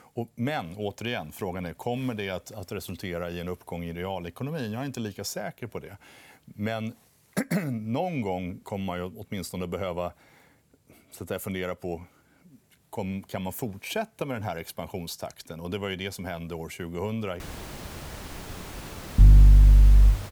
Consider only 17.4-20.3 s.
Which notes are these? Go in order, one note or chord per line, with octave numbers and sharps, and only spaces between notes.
G1